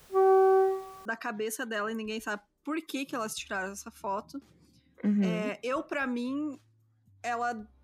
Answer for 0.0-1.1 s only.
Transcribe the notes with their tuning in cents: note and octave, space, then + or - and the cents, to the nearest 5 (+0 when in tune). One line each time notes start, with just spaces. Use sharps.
G4 -45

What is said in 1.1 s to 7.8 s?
da cabeça dela e ninguém sabe por que que elas tiraram essa foto. Uhum. É, eu, pra mim, ela